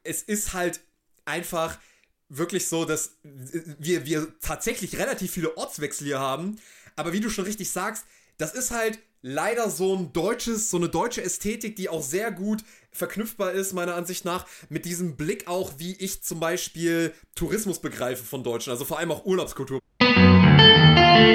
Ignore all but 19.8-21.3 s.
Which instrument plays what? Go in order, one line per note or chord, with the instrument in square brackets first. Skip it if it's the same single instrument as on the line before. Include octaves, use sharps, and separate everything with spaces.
[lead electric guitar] B3
F#2
D2
A4
D#2
F4
A3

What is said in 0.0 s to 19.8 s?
es ist halt einfach wirklich so, dass wir, wir tatsächlich relativ viele Ortswechsel hier haben, aber wie du schon richtig sagst, das ist halt leider so ein deutsches, so eine deutsche Ästhetik, die auch sehr gut verknüpfbar ist, meiner Ansicht nach, mit diesem Blick auch, wie ich zum Beispiel Tourismus begreife von Deutschen, also vor allem auch Urlaubskultur